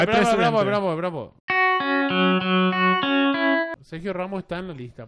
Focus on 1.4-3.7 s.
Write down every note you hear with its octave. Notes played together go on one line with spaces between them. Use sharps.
F#4
C#4
F#3
F#3
F#4
C#4
E4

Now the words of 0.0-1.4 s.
hay bravo, bravo, precedente. bravo, bravo.